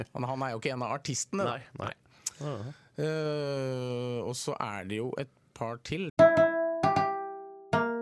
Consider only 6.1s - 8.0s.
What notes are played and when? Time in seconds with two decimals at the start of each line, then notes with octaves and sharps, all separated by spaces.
6.19 E4
6.37 E4
6.83 G4
6.96 G4
7.73 A#3